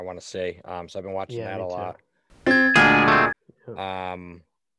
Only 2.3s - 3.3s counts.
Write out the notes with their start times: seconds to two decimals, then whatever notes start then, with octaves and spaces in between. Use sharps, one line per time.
2.46 C4 G#6 A6
2.76 D2 A#2 G#3 D4 G#4
3.08 A3 C4